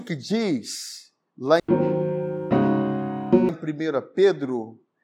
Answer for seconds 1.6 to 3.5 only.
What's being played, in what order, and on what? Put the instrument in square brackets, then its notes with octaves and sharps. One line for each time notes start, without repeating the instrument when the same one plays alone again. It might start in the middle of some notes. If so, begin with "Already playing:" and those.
[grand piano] D#3 F#3 C4
C#3 G#3 D#4 F#4
F#3